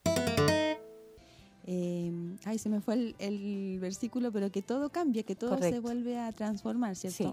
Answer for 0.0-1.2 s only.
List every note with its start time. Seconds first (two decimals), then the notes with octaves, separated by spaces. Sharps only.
0.06 E4
0.16 B3
0.27 A#3
0.37 D3
0.48 D#4